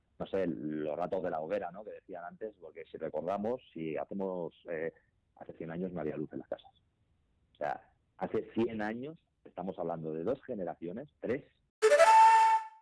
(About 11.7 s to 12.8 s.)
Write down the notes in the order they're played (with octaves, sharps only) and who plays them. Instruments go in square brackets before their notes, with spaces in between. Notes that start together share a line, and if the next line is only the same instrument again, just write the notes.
[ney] A4
D5
E5
A5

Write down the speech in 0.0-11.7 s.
no sé, los ratos de la hoguera, ¿no? Que decían antes, porque si recordamos, si hacemos, eh, hace 100 años no había luz en las casas. O sea, hace 100 años, estamos hablando de dos generaciones, tres,